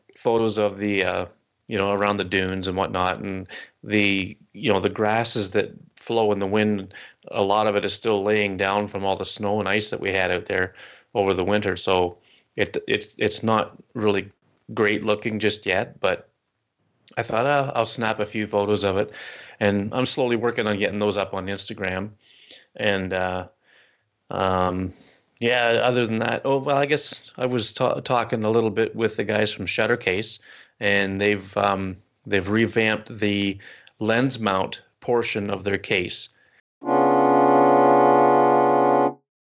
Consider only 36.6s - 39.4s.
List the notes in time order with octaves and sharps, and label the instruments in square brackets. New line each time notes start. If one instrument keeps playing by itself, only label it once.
[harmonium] C#3 B3 C#4 D4 F4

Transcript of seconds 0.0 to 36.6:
photos of the uh, you know around the dunes and whatnot, and the you know the grasses that flow in the wind. A lot of it is still laying down from all the snow and ice that we had out there over the winter. So it it's it's not really great looking just yet, but I thought uh, I'll snap a few photos of it, and I'm slowly working on getting those up on Instagram. And uh, um, yeah, other than that, oh well, I guess I was ta- talking a little bit with the guys from Shuttercase, and they've um, they've revamped the lens mount portion of their case.